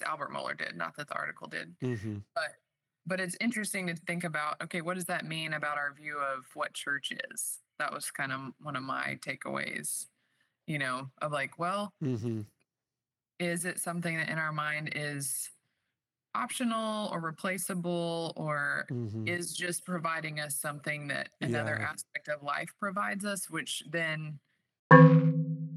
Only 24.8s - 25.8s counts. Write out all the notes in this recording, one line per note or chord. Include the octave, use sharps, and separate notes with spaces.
D#3 E3 C4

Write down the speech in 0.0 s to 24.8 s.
Albert Mohler did, not that the article did. Mm-hmm. But it's interesting to think about okay, what does that mean about our view of what church is? That was kind of one of my takeaways, you know, of like, well, Mm-hmm. is it something that in our mind is optional or replaceable or Mm-hmm. is just providing us something that another Yeah. aspect of life provides us which then